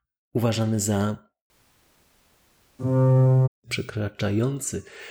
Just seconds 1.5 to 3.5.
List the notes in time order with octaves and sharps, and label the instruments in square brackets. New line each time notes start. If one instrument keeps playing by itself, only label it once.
[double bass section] C3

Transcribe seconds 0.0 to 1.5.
uważany za